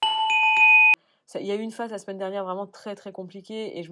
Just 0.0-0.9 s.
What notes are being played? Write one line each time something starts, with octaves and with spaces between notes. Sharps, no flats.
A5 F#7
D#7
A5
D#7